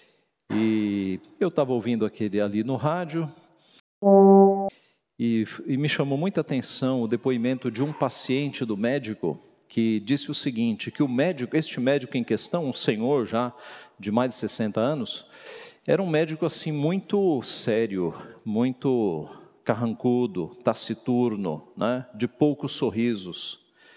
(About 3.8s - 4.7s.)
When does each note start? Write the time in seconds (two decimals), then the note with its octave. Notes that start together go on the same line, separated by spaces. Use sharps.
4.04 G3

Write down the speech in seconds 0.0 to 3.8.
E eu estava ouvindo aquele ali no rádio,